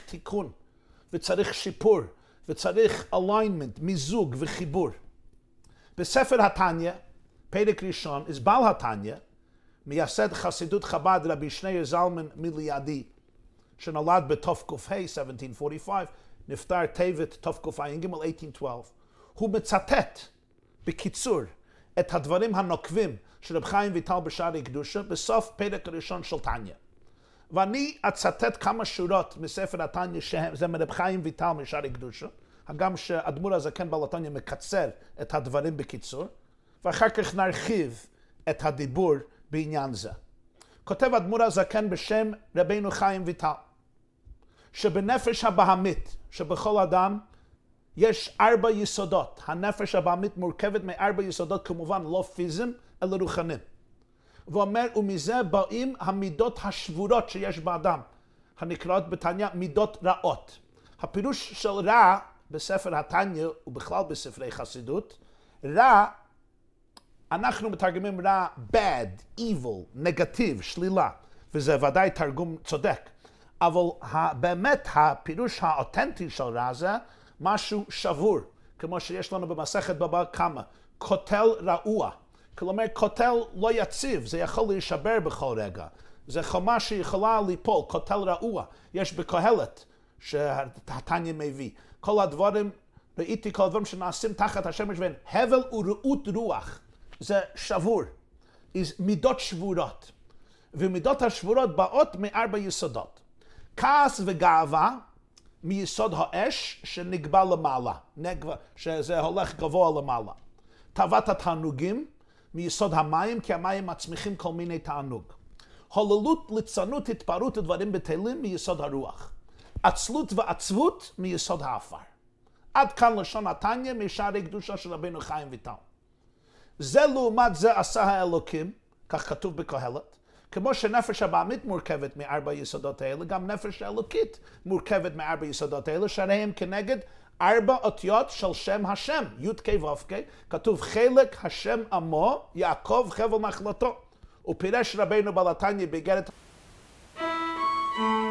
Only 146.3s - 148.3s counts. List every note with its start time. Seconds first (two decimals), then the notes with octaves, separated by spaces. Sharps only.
147.16 E4
147.58 C#6
147.93 A3 B5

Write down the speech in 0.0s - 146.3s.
תיקון, וצריך שיפור, וצריך alignment, מיזוג וחיבור. בספר התניא, פרק ראשון, בעל התניא, מייסד חסידות חב"ד רבי שניאר זלמן מליעדי, שנולד בתק"ה, 1745, נפטר טבת תקע"ג, 1812. הוא מצטט בקיצור את הדברים הנוקבים של רב חיים ויטל בשערי קדושה בסוף פרק הראשון של תניא. ואני אצטט כמה שורות מספר התניא שזה מרב חיים ויטל משערי קדושה, הגם שהאדמו"ר הזקן בעל התניא מקצר את הדברים בקיצור, ואחר כך נרחיב את הדיבור בעניין זה. כותב אדמו"ר הזקן בשם רבינו חיים ויטל, שבנפש הבהמית שבכל אדם יש ארבע יסודות. הנפש הבהמית מורכבת מארבע יסודות, כמובן לא פיזיים, אלא רוחניים. ואומר, ומזה באים המידות השבורות שיש באדם, הנקראות בתניא מידות רעות. הפירוש של רע בספר התניא ובכלל בספרי חסידות, רע, אנחנו מתרגמים רע bad, evil, נגטיב, שלילה, וזה ודאי תרגום צודק. אבל באמת הפירוש האותנטי של רע זה משהו שבור, כמו שיש לנו במסכת בבא קמא, קוטל רעוע. כלומר, קוטל לא יציב, זה יכול להישבר בכל רגע. זה חומה שיכולה ליפול, קוטל רעוע. יש בקהלת, שהתניא מביא. כל הדברים, ראיתי כל הדברים שנעשים תחת השמש ואין הבל ורעות רוח. זה שבור. מידות שבורות. ומידות השבורות באות מארבע יסודות. כעס וגאווה מיסוד האש שנקבע למעלה, נגבה, שזה הולך גבוה למעלה. תאוות התענוגים מיסוד המים, כי המים מצמיחים כל מיני תענוג. הוללות, ליצנות, התפרעות ודברים בטלים מיסוד הרוח. עצלות ועצבות מיסוד האפר. עד כאן לשון התניא משערי קדושה של רבינו חיים ויטל. זה לעומת זה עשה האלוקים, כך כתוב בקהלת, כמו שנפש הבעמית מורכבת מארבע יסודות האלה, גם נפש האלוקית מורכבת מארבע יסודות האלה, שהרי הם כנגד ארבע אותיות של שם השם, י"ק ו"ק, כתוב חלק השם עמו, יעקב חבל נחלתו. ופירש רבינו בלתניה באגרת